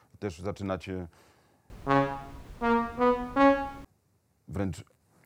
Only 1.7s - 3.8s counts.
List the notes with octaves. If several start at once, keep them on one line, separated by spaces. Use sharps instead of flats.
C#3
A#3
B3
C#4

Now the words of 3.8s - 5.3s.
wręcz